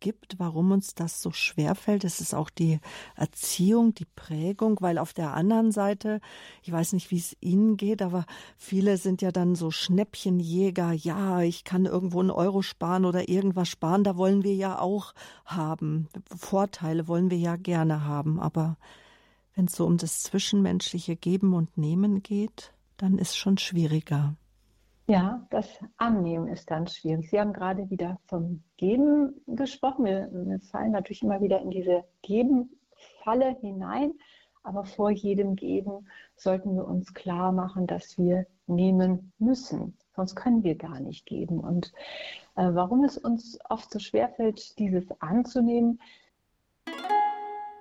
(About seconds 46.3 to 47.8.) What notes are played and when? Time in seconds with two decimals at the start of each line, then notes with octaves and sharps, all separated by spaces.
46.87 E4
46.93 C#5
46.98 F5
47.04 F#4
47.09 G#4